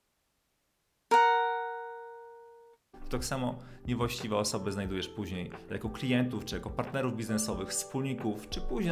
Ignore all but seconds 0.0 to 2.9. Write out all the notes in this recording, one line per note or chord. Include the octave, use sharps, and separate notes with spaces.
A#4 F#5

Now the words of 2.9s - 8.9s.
tak samo niewłaściwe osoby znajdujesz później jako klientów, czy jako partnerów biznesowych, wspólników, czy później